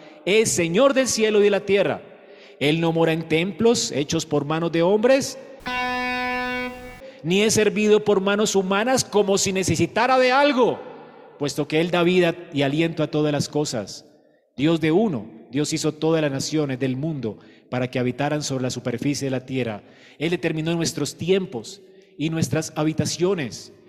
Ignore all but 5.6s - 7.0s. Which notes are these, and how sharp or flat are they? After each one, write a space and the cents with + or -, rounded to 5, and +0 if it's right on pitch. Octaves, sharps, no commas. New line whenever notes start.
B3 +20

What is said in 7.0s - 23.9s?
ni es servido por manos humanas como si necesitara de algo, puesto que Él da vida y aliento a todas las cosas. Dios de uno, Dios hizo todas las naciones del mundo para que habitaran sobre la superficie de la tierra. Él determinó nuestros tiempos y nuestras habitaciones